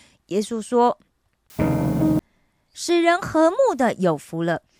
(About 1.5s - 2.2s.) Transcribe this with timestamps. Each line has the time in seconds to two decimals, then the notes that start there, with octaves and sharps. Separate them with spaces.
1.59 F1 D#2 C#3 D#4
2.01 D#4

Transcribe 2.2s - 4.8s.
：“使人和睦的有福了。”